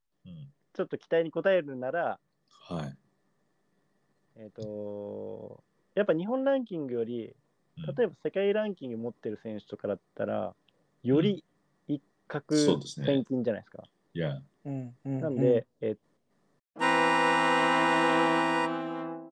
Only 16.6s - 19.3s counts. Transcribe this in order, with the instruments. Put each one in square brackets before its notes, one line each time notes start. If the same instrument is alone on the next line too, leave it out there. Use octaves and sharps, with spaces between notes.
[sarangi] E3 [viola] B3 C4 [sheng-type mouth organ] B4 A#5